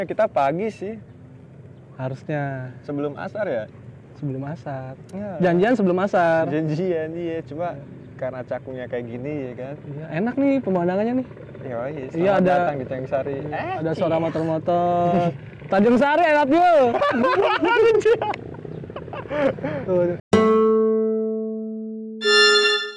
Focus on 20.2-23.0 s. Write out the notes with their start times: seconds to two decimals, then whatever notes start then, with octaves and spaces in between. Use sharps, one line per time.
20.33 A3
22.24 G#4 F6 A6